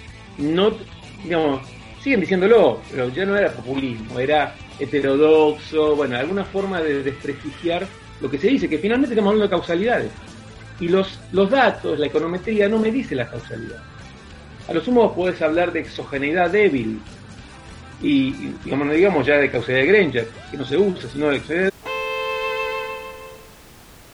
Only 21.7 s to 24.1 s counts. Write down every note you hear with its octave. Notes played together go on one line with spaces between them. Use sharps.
A4 C5